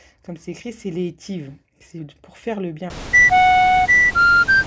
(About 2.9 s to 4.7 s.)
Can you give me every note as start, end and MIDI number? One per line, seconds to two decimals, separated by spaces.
3.13 3.30 95
3.31 3.85 78
3.88 4.09 95
4.15 4.42 89
4.48 4.60 91